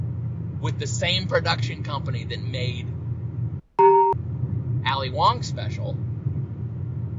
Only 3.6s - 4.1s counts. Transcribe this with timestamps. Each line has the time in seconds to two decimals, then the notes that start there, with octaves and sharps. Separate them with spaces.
3.79 G4 A#5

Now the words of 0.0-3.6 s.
with the same production company that made